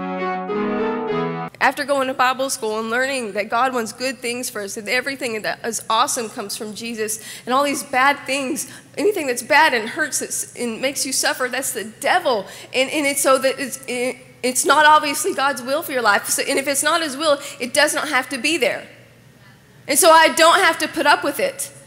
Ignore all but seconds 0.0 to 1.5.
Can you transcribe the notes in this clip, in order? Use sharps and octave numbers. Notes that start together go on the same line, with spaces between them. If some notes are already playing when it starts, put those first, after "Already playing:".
Already playing: F#3 C#4
F#4
D#3 G#3 B3 G#4
A4
E3 B3 G#4